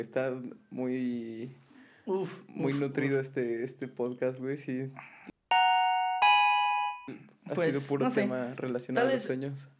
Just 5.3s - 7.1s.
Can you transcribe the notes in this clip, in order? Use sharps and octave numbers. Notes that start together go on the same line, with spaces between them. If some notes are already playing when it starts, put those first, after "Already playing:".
F#5 A#5
G#5 B5